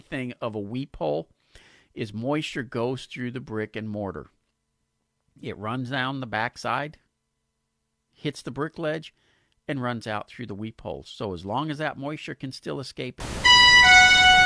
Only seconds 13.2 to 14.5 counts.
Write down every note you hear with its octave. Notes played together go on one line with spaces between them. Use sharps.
B5
F#5